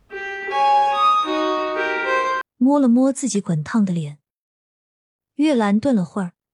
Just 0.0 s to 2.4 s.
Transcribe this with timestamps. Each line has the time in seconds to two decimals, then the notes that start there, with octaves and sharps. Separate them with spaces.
0.11 G4
0.49 C#5 G#5
0.94 D#6
1.25 D#4 F#4
1.76 G4 A#4
2.04 C5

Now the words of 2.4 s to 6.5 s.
摸了摸自己滚烫的脸。月兰顿了会儿。